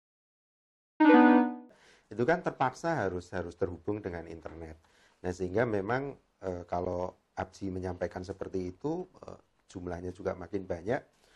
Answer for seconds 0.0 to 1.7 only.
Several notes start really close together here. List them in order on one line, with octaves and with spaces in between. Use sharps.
D#4 D4 B4 B3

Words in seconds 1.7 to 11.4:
ya itu kan terpaksa harus harus terhubung dengan internet nah sehingga memang e, kalau Abji menyampaikan seperti itu e, jumlahnya juga makin banyak